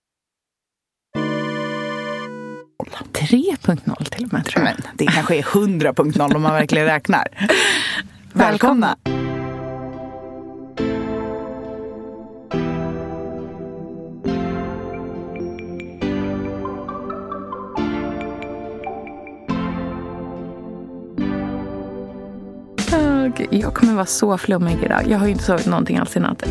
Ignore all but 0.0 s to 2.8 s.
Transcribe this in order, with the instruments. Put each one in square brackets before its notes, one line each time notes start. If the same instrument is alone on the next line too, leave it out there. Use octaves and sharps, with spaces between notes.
[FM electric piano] D3 D#4 F#4 [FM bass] A3 [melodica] B4 [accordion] D5 C6